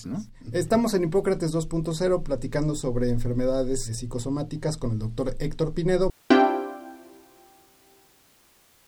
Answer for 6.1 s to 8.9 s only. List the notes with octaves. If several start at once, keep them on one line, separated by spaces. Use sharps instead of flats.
C4 D4 E4 F4 G4 G5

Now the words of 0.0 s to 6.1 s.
¿no? Estamos en Hipócrates 2.0 platicando sobre enfermedades psicosomáticas con el doctor Héctor Pinedo.